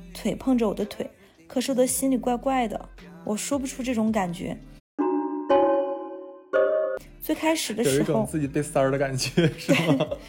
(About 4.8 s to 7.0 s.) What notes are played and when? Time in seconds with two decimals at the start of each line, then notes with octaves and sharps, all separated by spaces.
4.99 D4 D#4 F#4 A#5
5.49 E4 F#4 C#5 G#5 A5 C6
6.53 G4 C5 C#5 D#5 D#6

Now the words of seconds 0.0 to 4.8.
腿碰着我的腿。可是我的心里怪怪的。我说不出这种感觉，